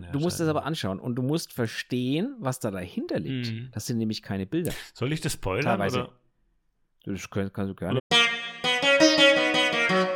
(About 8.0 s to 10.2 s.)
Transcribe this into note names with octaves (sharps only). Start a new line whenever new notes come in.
A#3
B3
C#4
D#4
C#4
B3
B3
A#3
F#3